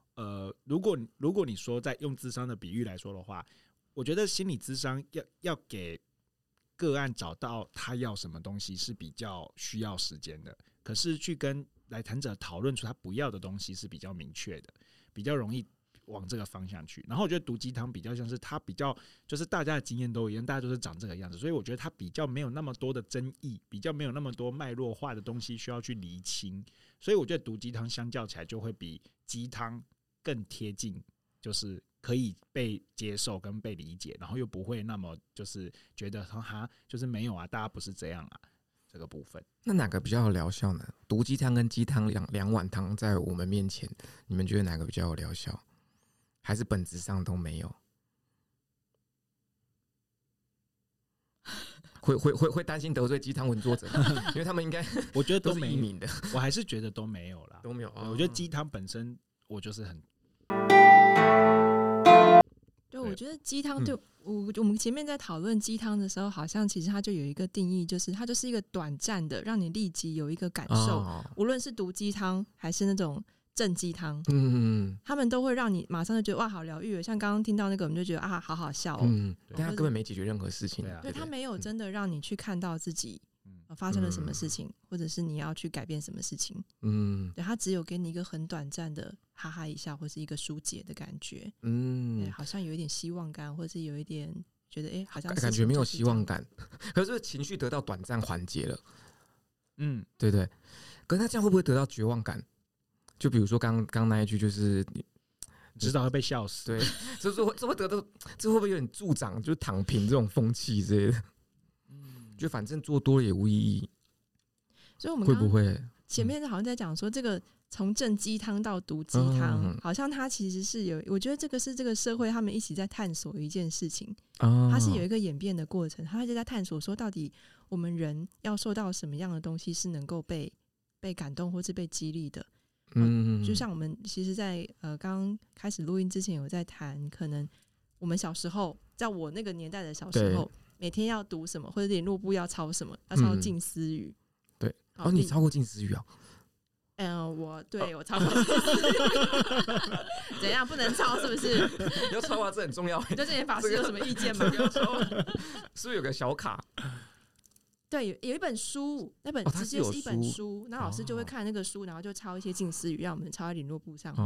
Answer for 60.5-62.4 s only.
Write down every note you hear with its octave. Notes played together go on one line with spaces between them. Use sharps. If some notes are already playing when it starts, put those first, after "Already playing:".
Already playing: A2 G3
G4
A2 E3 A3
G2 F3 A3 F4